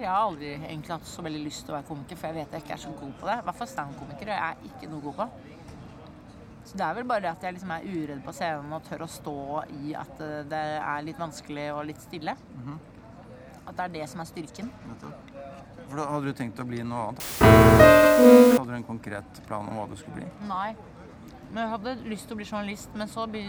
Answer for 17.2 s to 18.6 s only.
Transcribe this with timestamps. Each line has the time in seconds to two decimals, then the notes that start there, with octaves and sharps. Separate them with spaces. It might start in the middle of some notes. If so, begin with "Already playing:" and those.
17.41 E1 A2
17.79 D4 C5 D#5
18.17 A#3 B3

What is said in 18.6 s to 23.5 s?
Hadde du en konkret plan om hva du skulle bli? Nei. Men jeg hadde lyst til å bli journalist, men så